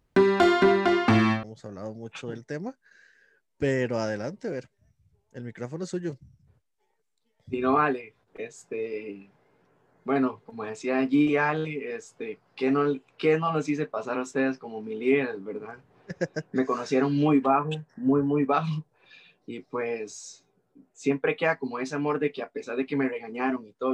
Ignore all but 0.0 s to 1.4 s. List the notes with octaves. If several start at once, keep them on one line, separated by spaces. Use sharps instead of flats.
G3
F4
G3
F4
A2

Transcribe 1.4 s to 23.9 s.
hemos hablado mucho del tema, pero adelante, ver, el micrófono es suyo. Y no, Ale, este, bueno, como decía allí Ale, este, ¿qué no, qué no los hice pasar a ustedes como mi líderes, verdad? Me conocieron muy bajo, muy, muy bajo, y pues siempre queda como ese amor de que a pesar de que me regañaron y todo,